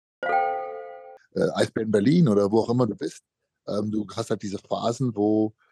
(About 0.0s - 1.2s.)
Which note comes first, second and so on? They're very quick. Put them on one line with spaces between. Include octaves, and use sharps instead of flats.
C5 F5 A4 G5